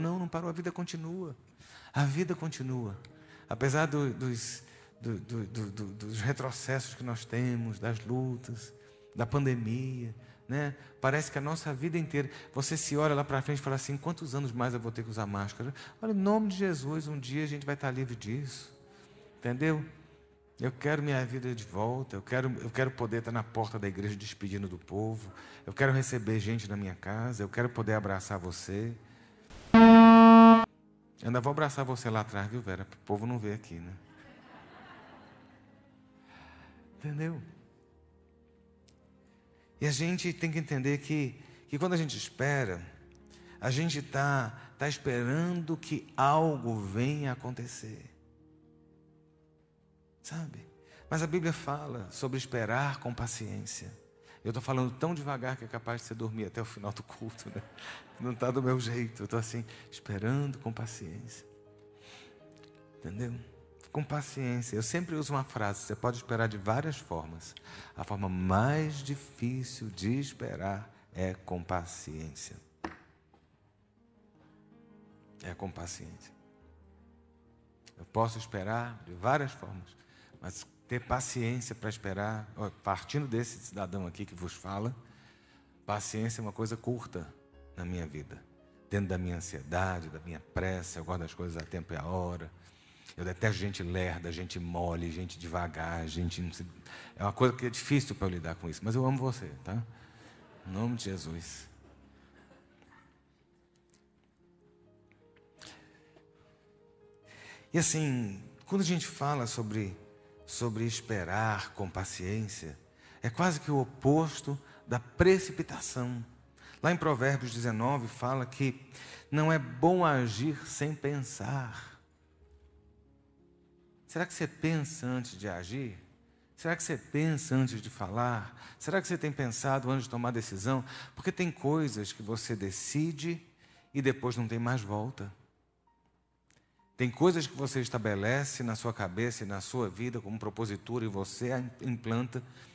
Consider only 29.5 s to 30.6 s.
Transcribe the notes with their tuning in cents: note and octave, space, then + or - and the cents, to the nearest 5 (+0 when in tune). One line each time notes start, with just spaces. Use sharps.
A#3 -45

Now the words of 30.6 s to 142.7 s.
Eu ainda vou abraçar você lá atrás, viu, Vera? O povo não ver aqui, né? Entendeu? E a gente tem que entender que que quando a gente espera, a gente está tá esperando que algo venha acontecer. Sabe? Mas a Bíblia fala sobre esperar com paciência. Eu estou falando tão devagar que é capaz de você dormir até o final do culto. Né? Não está do meu jeito. Eu estou assim, esperando com paciência. Entendeu? com paciência. Eu sempre uso uma frase: você pode esperar de várias formas. A forma mais difícil de esperar é com paciência. É com paciência. Eu posso esperar de várias formas, mas ter paciência para esperar, partindo desse cidadão aqui que vos fala, paciência é uma coisa curta na minha vida. Dentro da minha ansiedade, da minha pressa, eu gosto das coisas a tempo e a hora. Eu detesto gente lerda, gente mole, gente devagar, gente. É uma coisa que é difícil para eu lidar com isso, mas eu amo você, tá? Em nome de Jesus. E assim, quando a gente fala sobre, sobre esperar com paciência, é quase que o oposto da precipitação. Lá em Provérbios 19 fala que não é bom agir sem pensar. Será que você pensa antes de agir? Será que você pensa antes de falar? Será que você tem pensado antes de tomar decisão? Porque tem coisas que você decide e depois não tem mais volta. Tem coisas que você estabelece na sua cabeça e na sua vida como propositura e você a implanta